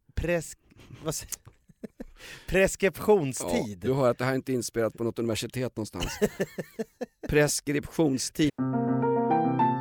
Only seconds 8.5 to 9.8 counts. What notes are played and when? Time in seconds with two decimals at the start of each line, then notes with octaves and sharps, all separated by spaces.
8.58 C3
8.73 A#3
8.88 C3
9.02 C3 A#4
9.16 A#3
9.30 E3 G5
9.44 C3
9.59 A#2 A5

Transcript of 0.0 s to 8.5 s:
pres... vad säger Ja, Preskriptionstid? du hör att det här inte är inspelat på något universitet någonstans. Preskriptionstid.